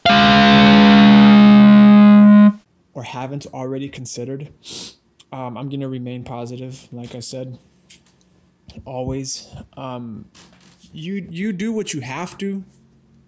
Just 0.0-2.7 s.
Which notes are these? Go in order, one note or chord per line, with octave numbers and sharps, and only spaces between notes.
G#3 F5